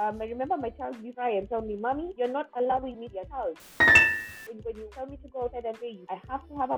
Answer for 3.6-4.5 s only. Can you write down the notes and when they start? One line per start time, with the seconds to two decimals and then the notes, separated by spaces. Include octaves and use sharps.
3.80 A#6
3.88 A6
3.95 E7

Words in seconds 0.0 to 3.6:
Um, I remember my child used to cry and tell me, Mommy, you're not allowing me to be child.